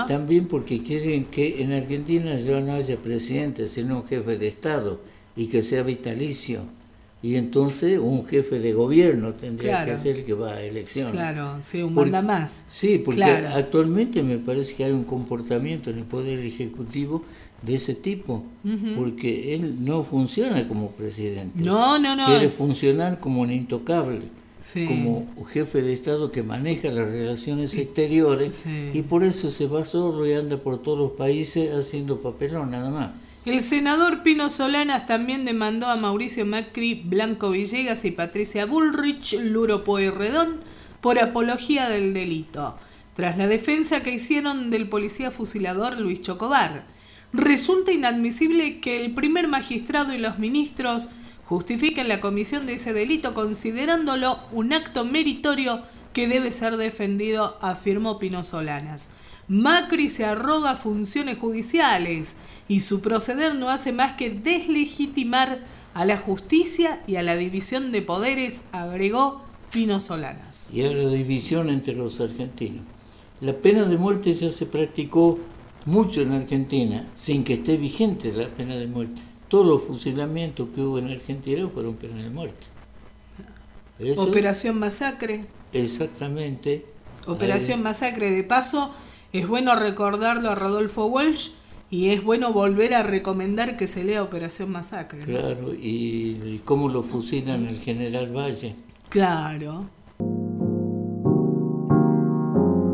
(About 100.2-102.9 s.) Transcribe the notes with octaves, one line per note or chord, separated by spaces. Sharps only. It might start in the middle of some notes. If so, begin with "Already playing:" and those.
Already playing: G#2 F3 A#3
G#2 F3 A#3
C3 D#3 F#3 A#3
C3 D#3 F#3 A#3
F#2 F3 G#3 C4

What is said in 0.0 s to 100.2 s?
También porque quieren que en Argentina ya no haya presidente, sino un jefe de Estado y que sea vitalicio. Y entonces un jefe de gobierno tendría Claro. que ser el que va a elecciones. Claro, sí, un Porque- manda más. Sí, porque Claro. actualmente me parece que hay un comportamiento en el Poder Ejecutivo de ese tipo, porque él no funciona como presidente. No, no, no. Quiere funcionar como un intocable, Sí. como jefe de Estado que maneja las relaciones exteriores sí. y por eso se va solo y anda por todos los países haciendo papelón nada más. El senador Pino Solanas también demandó a Mauricio Macri, Blanco Villegas y Patricia Bullrich, Luro Pueyrredón, por apología del delito, tras la defensa que hicieron del policía fusilador Luis Chocobar. Resulta inadmisible que el primer magistrado y los ministros justifiquen la comisión de ese delito considerándolo un acto meritorio que debe ser defendido, afirmó Pino Solanas. Macri se arroga funciones judiciales y su proceder no hace más que deslegitimar a la justicia y a la división de poderes, agregó Pino Solanas. y a la división entre los argentinos. La pena de muerte ya se practicó mucho en Argentina, sin que esté vigente la pena de muerte. Todos los fusilamientos que hubo en Argentina fueron pena de muerte. Eso, Operación Masacre. Exactamente. Operación Masacre de paso, es bueno recordarlo a Rodolfo Walsh y es bueno volver a recomendar que se lea Operación Masacre. ¿no? Claro, y, y cómo lo fusilan el general Valle. Claro,